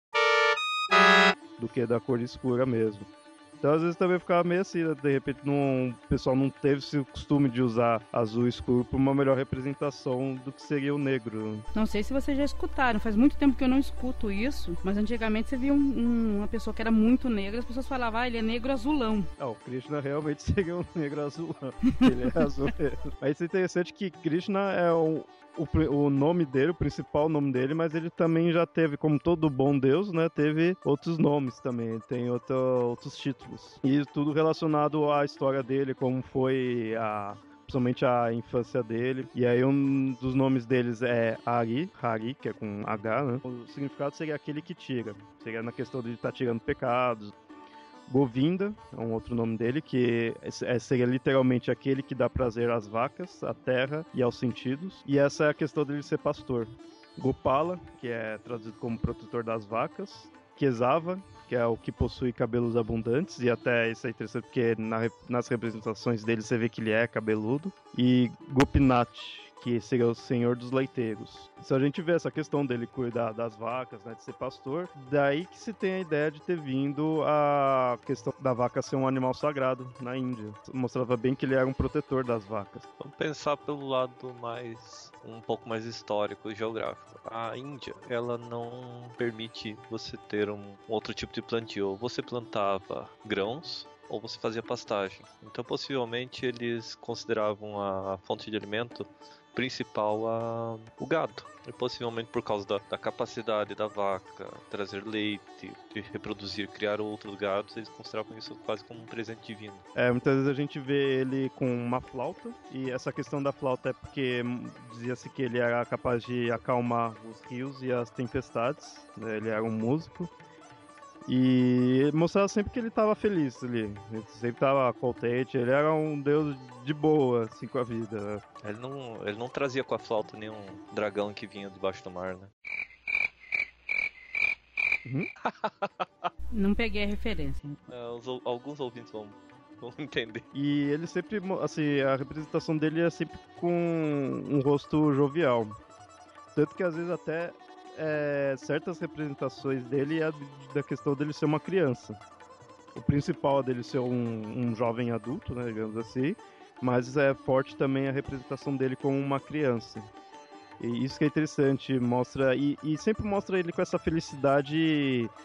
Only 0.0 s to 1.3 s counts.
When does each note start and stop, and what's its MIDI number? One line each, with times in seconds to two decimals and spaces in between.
0.14 0.52 69
0.14 0.52 70
0.14 0.52 74
0.56 0.85 87
0.91 1.29 54
0.91 1.29 55
0.91 1.29 68
0.91 1.29 76
0.91 1.29 80
0.91 1.29 87